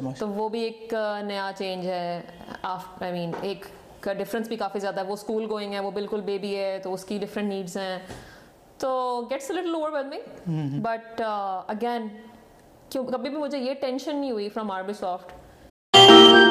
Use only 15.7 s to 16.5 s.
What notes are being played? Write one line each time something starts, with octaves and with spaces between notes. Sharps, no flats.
B2 G4 F5 G7
A#3 E4 G4 A#5 E6
F4 G6